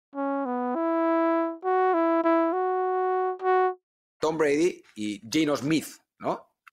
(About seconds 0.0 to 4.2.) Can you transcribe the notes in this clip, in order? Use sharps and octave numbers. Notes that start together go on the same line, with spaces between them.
C#4
B3
E4
F#4
E4
E4
F#4
F#4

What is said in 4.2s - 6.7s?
Tom Brady y Gino Smith, ¿no?